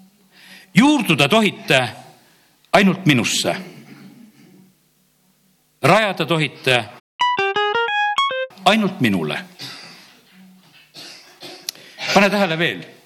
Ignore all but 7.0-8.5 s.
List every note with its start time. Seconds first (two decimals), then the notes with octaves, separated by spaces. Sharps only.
7.21 B5
7.39 G4
7.56 G#4
7.75 A#4
7.88 G#5
8.18 C#6
8.31 C5